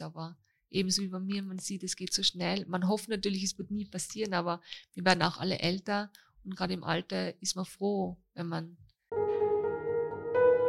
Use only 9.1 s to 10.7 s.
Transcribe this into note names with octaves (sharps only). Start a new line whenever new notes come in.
A#4
G#4
G#4
A#4
A#4
A#4
B4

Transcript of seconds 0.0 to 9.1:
Aber ebenso wie bei mir, man sieht, es geht so schnell. Man hofft natürlich, es wird nie passieren, aber wir werden auch alle älter und gerade im Alter ist man froh, wenn man